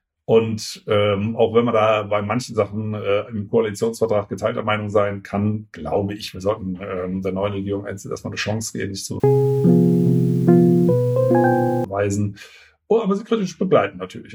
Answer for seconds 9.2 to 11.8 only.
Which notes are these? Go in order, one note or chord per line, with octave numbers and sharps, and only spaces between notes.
C3 G#4
F3 B3 F4
C3
F3 B3 F4
B2 B4
C5
B3 F4 G#5
G5